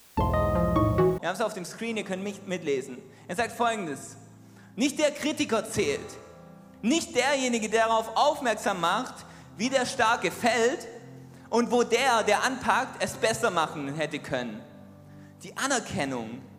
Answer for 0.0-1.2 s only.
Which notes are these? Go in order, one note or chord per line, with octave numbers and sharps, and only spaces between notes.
B1 E2 G#2 A5 C6
D#5
F3
A2 D#4 C#6
E3 F#4